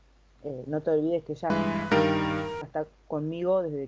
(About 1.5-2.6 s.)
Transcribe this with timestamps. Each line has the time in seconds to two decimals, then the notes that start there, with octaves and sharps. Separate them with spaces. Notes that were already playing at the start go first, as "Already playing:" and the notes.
Already playing: G2 E3 G#3 B4
1.91 G2 D#3 G3 A#4